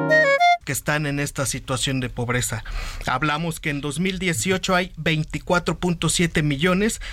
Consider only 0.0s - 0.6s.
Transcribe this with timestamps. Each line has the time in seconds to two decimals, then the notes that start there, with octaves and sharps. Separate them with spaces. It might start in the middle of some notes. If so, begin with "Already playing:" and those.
Already playing: D#3 F#3 C#4 F4 A#4
0.09 D#5
0.24 C#5
0.39 F5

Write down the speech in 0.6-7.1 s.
que están en esta situación de pobreza. Hablamos que en 2018 hay 24.7 millones